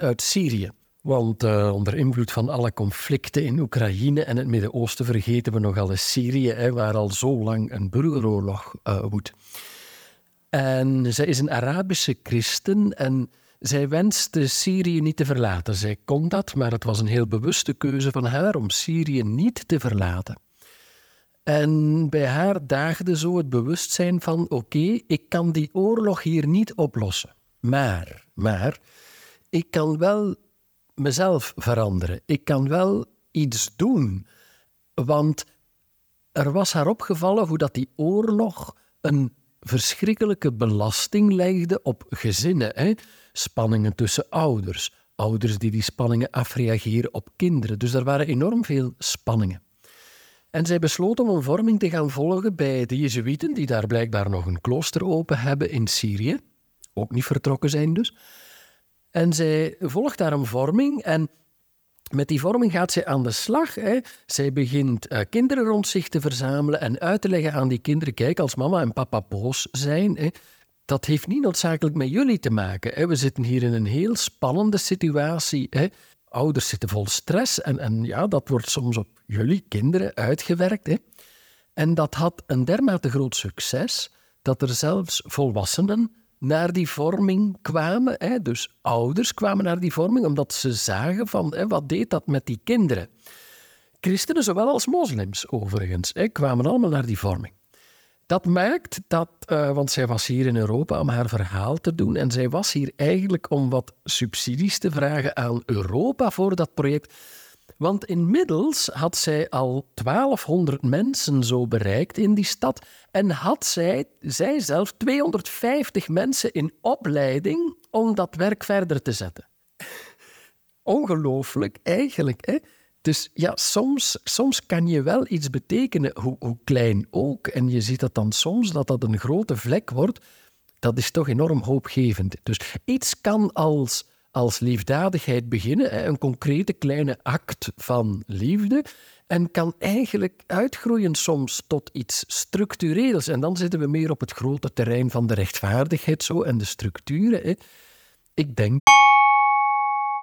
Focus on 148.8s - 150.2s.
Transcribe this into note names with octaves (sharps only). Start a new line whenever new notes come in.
G#5 C#6 C#7